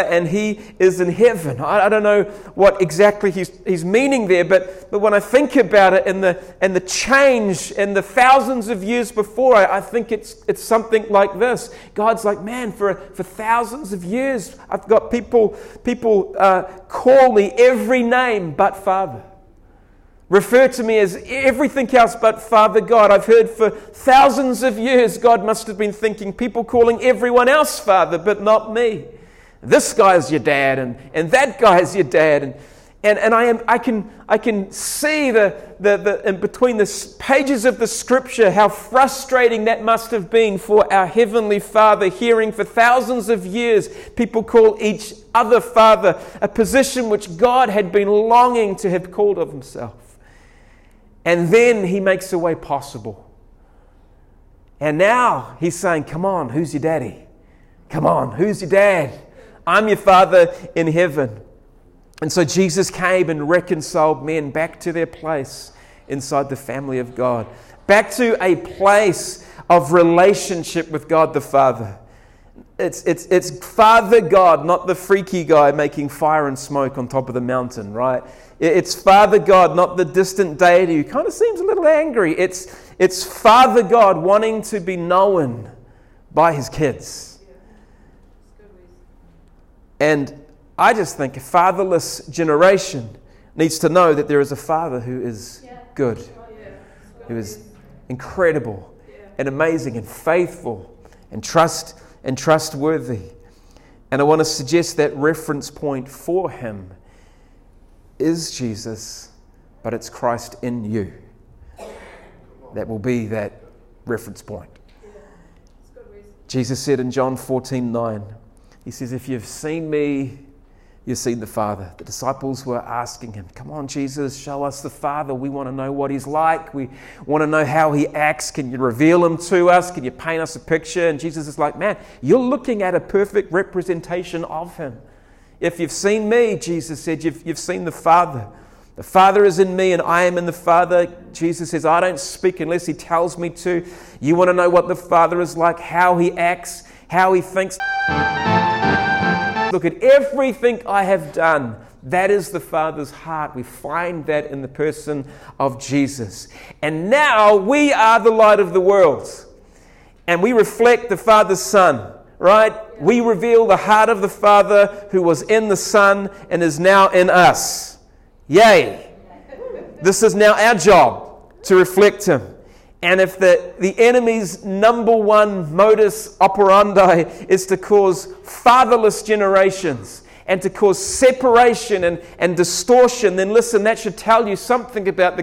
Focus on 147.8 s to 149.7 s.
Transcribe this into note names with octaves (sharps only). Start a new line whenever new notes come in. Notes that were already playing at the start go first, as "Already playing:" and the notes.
Already playing: G5
E2 D3 A3
A#5
A2 F3 A3 A5
A5
E2 D3 G3 A#3 G5
G2 F3 A3
A3 A5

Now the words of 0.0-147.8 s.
and He is in heaven. I, I, don't know what exactly he's, he's meaning there, but, but when I think about it and the, and the change and the thousands of years before, I, I think it's, it's something like this. God's like, Man, for, for thousands of years, I've got people, people uh, call me every name but Father. Refer to me as everything else but Father God. I've heard for thousands of years God must have been thinking people calling everyone else Father, but not me. This guy's your dad, and, and that guy's your dad. And, and, and I, am, I, can, I can see the, the, the, in between the pages of the scripture how frustrating that must have been for our Heavenly Father, hearing for thousands of years people call each other Father, a position which God had been longing to have called of Himself. And then he makes a way possible. And now he's saying, Come on, who's your daddy? Come on, who's your dad? I'm your father in heaven. And so Jesus came and reconciled men back to their place inside the family of God, back to a place of relationship with God the Father. It's, it's, it's Father God, not the freaky guy making fire and smoke on top of the mountain, right? It's Father God, not the distant deity who kind of seems a little angry. It's, it's Father God wanting to be known by his kids. And I just think a fatherless generation needs to know that there is a Father who is good, who is incredible and amazing and faithful and trust and trustworthy. And I want to suggest that reference point for him is Jesus, but it's Christ in you. That will be that reference point. Jesus said in John 14 9, He says, If you've seen me, you've seen the Father. The disciples were asking him, Come on, Jesus, show us the Father. We want to know what he's like. We want to know how he acts. Can you reveal him to us? Can you paint us a picture? And Jesus is like, Man, you're looking at a perfect representation of him. If you've seen me, Jesus said, you've, you've seen the Father. The Father is in me and I am in the Father. Jesus says, I don't speak unless He tells me to. You want to know what the Father is like, how He acts, how He thinks.